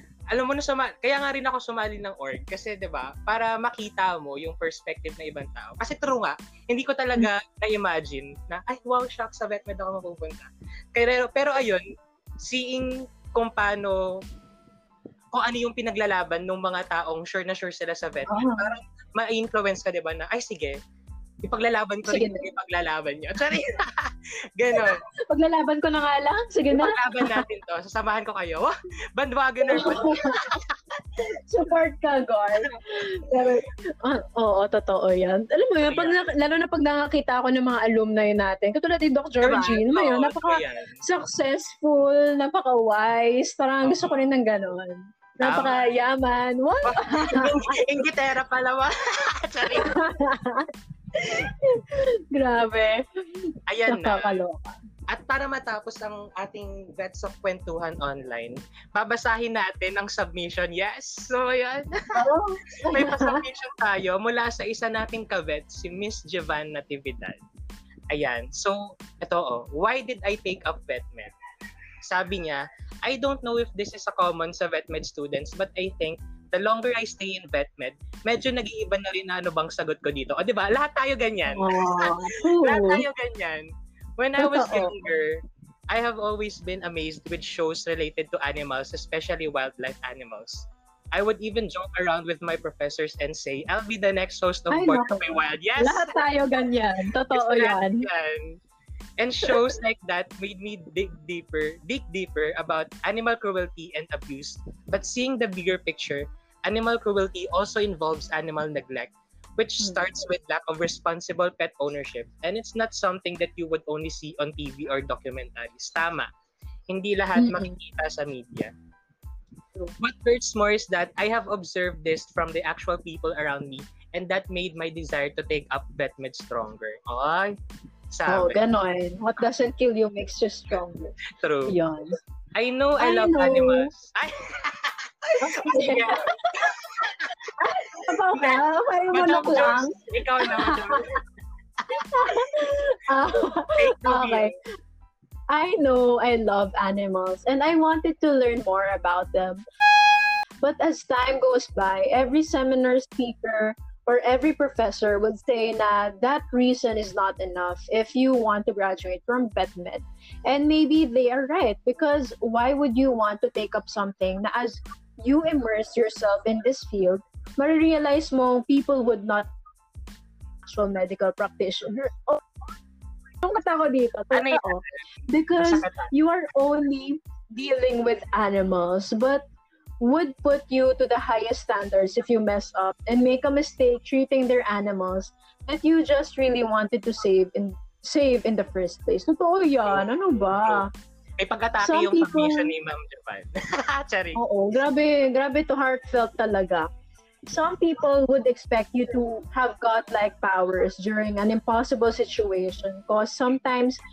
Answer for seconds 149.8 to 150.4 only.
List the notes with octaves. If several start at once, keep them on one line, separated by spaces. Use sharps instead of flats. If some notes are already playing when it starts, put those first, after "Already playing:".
Already playing: G#5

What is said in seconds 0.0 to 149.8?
alam mo na suma kaya nga rin ako sumali ng org kasi 'di ba para makita mo yung perspective ng ibang tao kasi true nga hindi ko talaga na-imagine na ay wow shock sa vetmed ako mapupunta pero pero ayun seeing kung paano kung ano yung pinaglalaban ng mga taong sure na sure sila sa vetmed Ah. parang ma-influence ka 'di ba na ay sige ipaglalaban ko Sige rin yung ipaglalaban niyo. Sorry. Ganon. Paglalaban ko na nga lang. Sige na. Paglaban natin to. Sasamahan ko kayo. Bandwagoner ko. Support ka, Gar. Pero, ah, oo, totoo yan. Alam mo yun, pag, lalo na pag nakakita ako ng mga alumni natin, katulad ni Georgie, alam mo yun, Oo, napaka yan. successful, napaka-wise, parang gusto ko rin ng ganon. Napaka-yaman. Wow! Ingitera pala ba? Sorry. Grabe. Ayan na. At para matapos ang ating Vets of Kwentuhan online, babasahin natin ang submission. Yes! So, ayan. Oh. May pa-submission tayo mula sa isa nating kavet, si Miss Jovan Natividad. Ayan. So, ito oh. Why did I take up VetMed? Sabi niya, I don't know if this is a common sa VetMed students, but I think the longer I stay in VetMed, medyo nag-iiba na rin na ano bang sagot ko dito. O, di ba? Lahat tayo ganyan. Oh, Lahat tayo ganyan. When I was younger, I have always been amazed with shows related to animals, especially wildlife animals. I would even joke around with my professors and say, I'll be the next host of Ay, Born to be Wild. Yes! Lahat tayo ganyan. Totoo yan. yan. And shows like that made me dig deeper, dig deeper about animal cruelty and abuse. But seeing the bigger picture, animal cruelty also involves animal neglect, which Hmm. starts with lack of responsible pet ownership. And it's not something that you would only see on TV or documentaries. Tama. Hindi lahat Mm-mm. makikita sa media. What hurts more is that I have observed this from the actual people around me and that made my desire to take up VetMed stronger. Ay, Oh, sabi. ganon. What doesn't kill you makes you stronger. True. Yun. I know I, I love know. animals. Ay, Sabaw ka? May Madam manok lang. Ikaw na, uh, the okay. I know I love animals and I wanted to learn more about them.